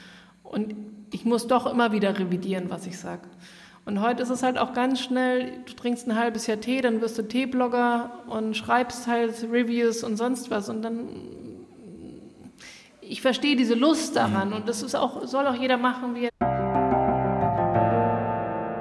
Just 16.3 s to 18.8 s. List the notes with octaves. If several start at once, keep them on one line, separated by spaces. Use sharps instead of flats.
C2 D5 F5
G3
C3 F5 A5
C2 D#5 G5
C2
G3
A1 F5 A5
F3 D#5 G5
A2 D5 F5
A#3 A#4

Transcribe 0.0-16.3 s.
Und ich muss doch immer wieder revidieren, was ich sage. Und heute ist es halt auch ganz schnell, du trinkst ein halbes Jahr Tee, dann wirst du Teeblogger und schreibst halt Reviews und sonst was. Und dann, ich verstehe diese Lust daran und das ist auch, soll auch jeder machen, wie er